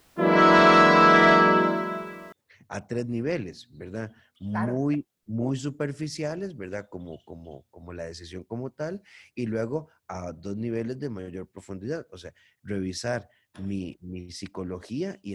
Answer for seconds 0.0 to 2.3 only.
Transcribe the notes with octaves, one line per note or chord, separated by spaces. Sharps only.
E3 F#3 G#3 A#3 D4 E4